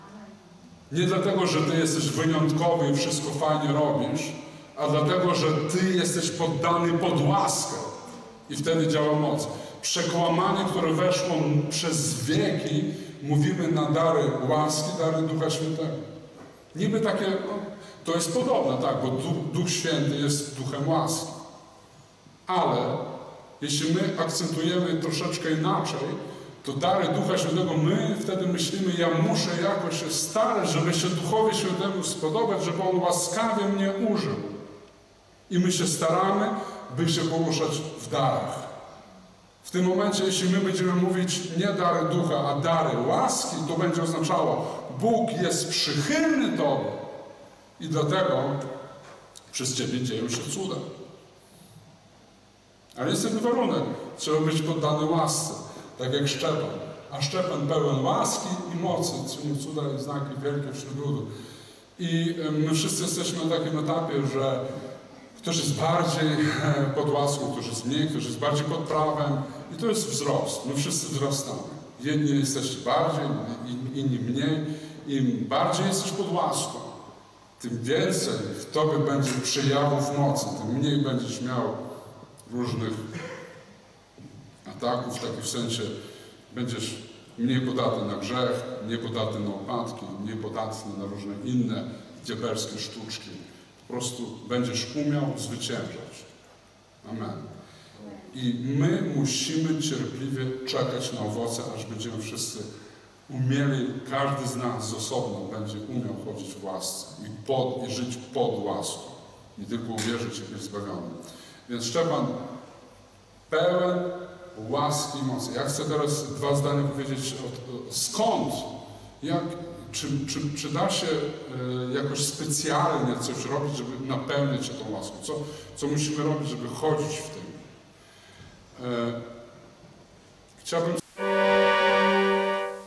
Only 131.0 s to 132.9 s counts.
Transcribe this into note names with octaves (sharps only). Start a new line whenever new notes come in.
G3 G4 B4 C#5 D5 A#5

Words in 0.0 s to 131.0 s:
Nie dlatego, że Ty jesteś wyjątkowy i wszystko fajnie robisz, a dlatego, że Ty jesteś poddany pod łaskę. I wtedy działa moc. Przekłamanie, które weszło przez wieki, mówimy na dary łaski, dary Ducha Świętego. Niby takie, no, to jest podobne, tak, bo Duch, Duch Święty jest Duchem łaski. Ale jeśli my akcentujemy troszeczkę inaczej, to dary Ducha Świętego, my wtedy myślimy, ja muszę jakoś się starać, żeby się Duchowi Świętemu spodobać, żeby On łaskawie mnie użył. I my się staramy, by się poruszać w darach. W tym momencie, jeśli my będziemy mówić nie dary ducha, a dary łaski, to będzie oznaczało, Bóg jest przychylny Tobie i dlatego przez Ciebie dzieją się cuda. Ale jest jeden warunek. Trzeba być poddany łasce, tak jak Szczepan. A Szczepan pełen łaski i mocy, czynił cuda i znaki wielkie wśród ludu. I my wszyscy jesteśmy na takim etapie, że ktoś jest bardziej pod łaską, ktoś jest mniej, ktoś jest bardziej pod prawem. I to jest wzrost. My wszyscy wzrastamy. Jedni jesteście bardziej, inni mniej. Im bardziej jesteś pod łaską, tym więcej w Tobie będzie przejawów mocy, tym mniej będziesz miał różnych ataków, w takim sensie będziesz mniej podatny na grzech, mniej podatny na opadki, mniej podatny na różne inne diabelskie sztuczki. Po prostu będziesz umiał zwyciężać. Amen. I my musimy cierpliwie czekać na owoce, aż będziemy wszyscy umieli, każdy z nas z osobna będzie umiał chodzić w łasce i, pod, i żyć pod łaską. Nie tylko uwierzyć i być zbawiony. Więc Szczepan pełen łaski mocy. Ja chcę teraz dwa zdania powiedzieć skąd, jak, czy, czy, czy da się e, jakoś specjalnie coś robić, żeby napełnić się tą łaską? Co, co musimy robić, żeby chodzić w tym? E, chciałbym